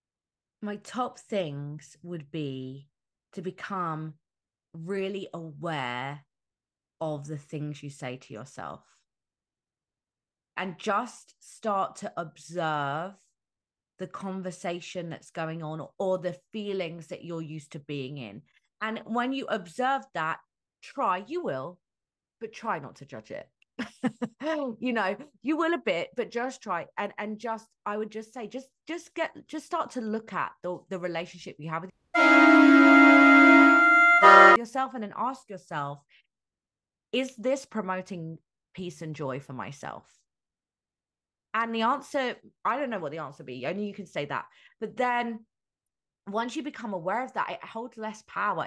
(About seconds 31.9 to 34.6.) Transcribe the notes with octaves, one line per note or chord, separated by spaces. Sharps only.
C#4 D#4 E4 F5
G3 F4 B4 C#5 D#5 F5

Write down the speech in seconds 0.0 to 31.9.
my top things would be to become really aware of the things you say to yourself and just start to observe the conversation that's going on or the feelings that you're used to being in. And when you observe that, try, you will, but try not to judge it. you know, you will a bit, but just try and and just I would just say just just get just start to look at the the relationship you have with